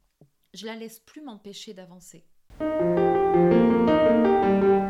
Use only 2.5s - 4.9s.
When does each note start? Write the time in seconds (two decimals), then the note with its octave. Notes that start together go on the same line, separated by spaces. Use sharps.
2.60 D#4
2.79 F3
2.97 G4
3.15 G4
3.34 F3
3.51 A#3
3.70 A#3
3.88 D#4
4.06 A#3
4.25 G4
4.43 G3
4.61 G3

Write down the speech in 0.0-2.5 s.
je la laisse plus m'empêcher d'avancer.